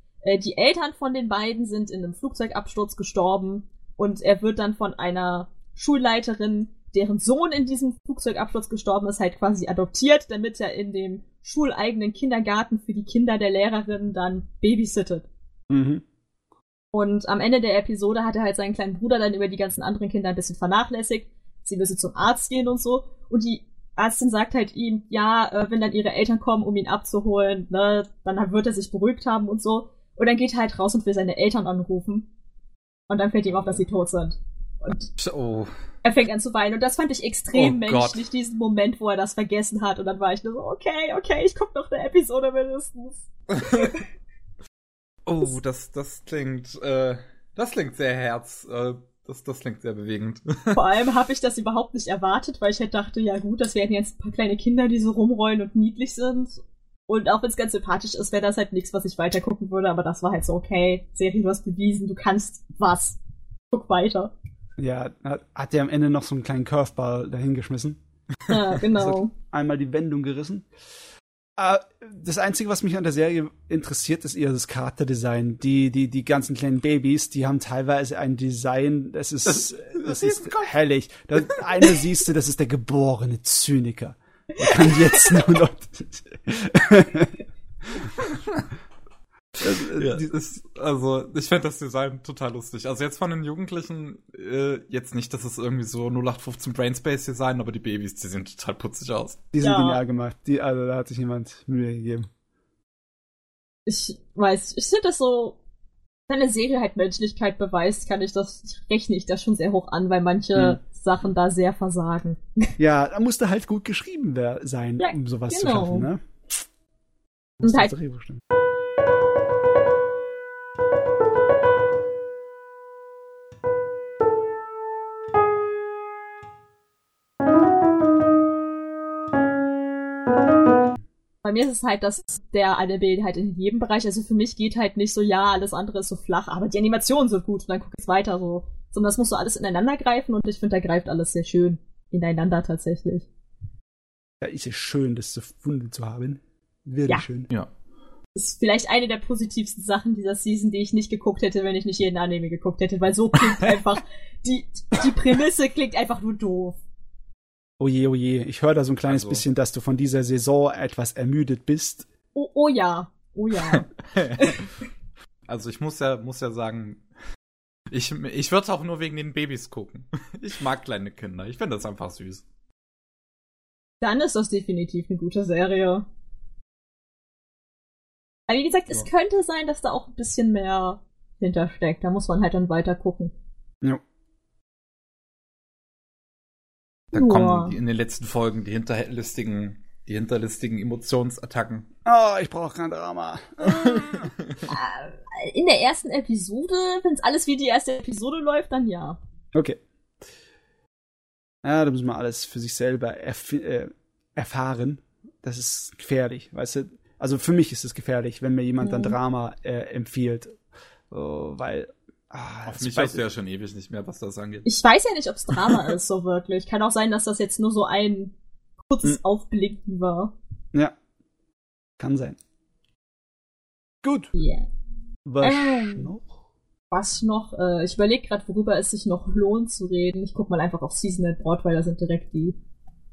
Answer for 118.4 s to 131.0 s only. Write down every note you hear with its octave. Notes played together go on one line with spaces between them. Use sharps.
B4
C#5
B4
B4
C#5
B4
B4
C#5
B4
B4
C#5
B4
A4
B4
C#5
B4
B4
B4
B4
A4
G#4
C#4
D#4
E4
F#4
E4
D#4
D#4
C#4
B3
C#4
D#4
B3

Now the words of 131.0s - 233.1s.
bei mir ist es halt, dass der eine Bild halt in jedem Bereich, also für mich geht halt nicht so, ja, alles andere ist so flach, aber die Animation so gut und dann guck ich weiter so. Sondern das muss so alles ineinander greifen und ich finde, da greift alles sehr schön ineinander tatsächlich. Ja, ist es schön, das gefunden zu haben. Wirklich ja. schön. Ja. Das ist vielleicht eine der positivsten Sachen dieser Season, die ich nicht geguckt hätte, wenn ich nicht jeden Anime geguckt hätte, weil so klingt einfach, die, die Prämisse klingt einfach nur doof. Oje, oje, ich höre da so ein kleines also. bisschen, dass du von dieser Saison etwas ermüdet bist. Oh, oh ja, oh ja. also ich muss ja, muss ja sagen, ich, ich würde auch nur wegen den Babys gucken. Ich mag kleine Kinder. Ich finde das einfach süß. Dann ist das definitiv eine gute Serie. Aber wie gesagt, ja. es könnte sein, dass da auch ein bisschen mehr hintersteckt. Da muss man halt dann weiter gucken. Ja. Da Boah. kommen in den letzten Folgen die hinterlistigen, die hinterlistigen Emotionsattacken. Oh, ich brauche kein Drama. Äh, in der ersten Episode, wenn es alles wie die erste Episode läuft, dann ja. Okay. Ja, da muss man alles für sich selber erf äh, erfahren. Das ist gefährlich, weißt du? Also für mich ist es gefährlich, wenn mir jemand dann Drama äh, empfiehlt. Oh, weil Ah, Auf mich hast du ja schon ewig nicht mehr, was das angeht. Ich weiß ja nicht, ob es Drama ist, so wirklich. Kann auch sein, dass das jetzt nur so ein kurzes hm. Aufblinken war. Ja. Kann sein. Gut. Yeah. Was ähm, noch? Was noch? Äh, ich überlege gerade, worüber es sich noch lohnt zu reden. Ich guck mal einfach auf Seasonal Broad, weil da sind direkt die